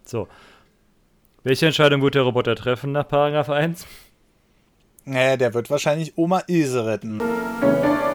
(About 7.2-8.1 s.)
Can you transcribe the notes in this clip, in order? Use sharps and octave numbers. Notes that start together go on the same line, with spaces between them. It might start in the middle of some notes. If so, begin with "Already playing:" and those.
Already playing: C#3 E3 A#3 A4 A#4
C#3 E3 G#3 B3 C#4 C#5
D4 D5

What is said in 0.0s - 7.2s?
So. Welche Entscheidung wird der Roboter treffen nach Paragraph 1? Naja, der wird wahrscheinlich Oma Ilse retten.